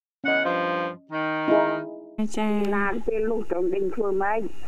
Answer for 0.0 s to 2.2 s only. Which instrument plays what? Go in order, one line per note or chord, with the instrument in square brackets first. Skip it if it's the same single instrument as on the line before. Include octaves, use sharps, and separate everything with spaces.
[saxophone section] E2 F#5 [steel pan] C#4 D#5
[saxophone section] G2 F3
D#3
[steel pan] D#4 E4 G#4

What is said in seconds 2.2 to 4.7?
ចាណាពេលលុះទៅលេងធ្វើមិន